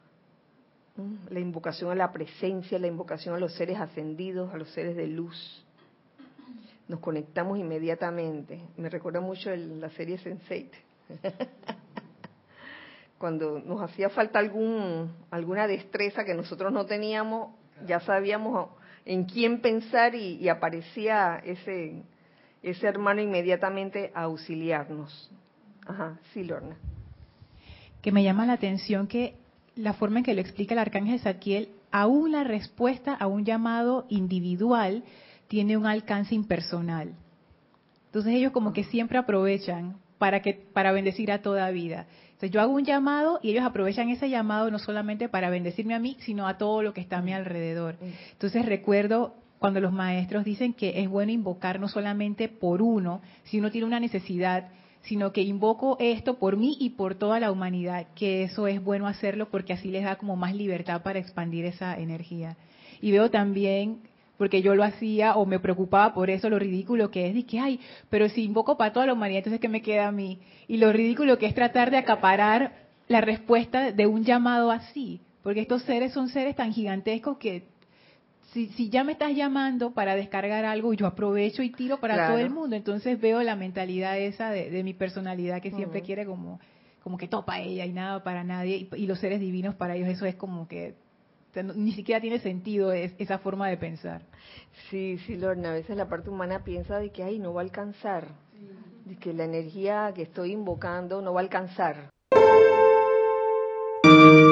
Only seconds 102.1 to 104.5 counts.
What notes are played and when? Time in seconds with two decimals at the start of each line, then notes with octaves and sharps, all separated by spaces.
102.32 A4 C5
104.04 D#3 D6